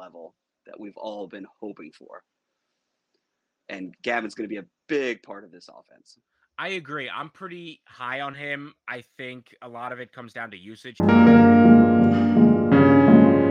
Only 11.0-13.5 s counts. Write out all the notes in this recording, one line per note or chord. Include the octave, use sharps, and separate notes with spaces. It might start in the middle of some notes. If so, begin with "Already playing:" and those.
Already playing: G2 F3 G#3
A#3 A#4
G2 A#3 A#4
F3 G#3
G2
F3 G#3
G2 C#3 C#4
F3 G#3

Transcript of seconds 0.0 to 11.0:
level that we've all been hoping for. And Gavin's going to be a big part of this offense. I agree. I'm pretty high on him. I think a lot of it comes down to usage.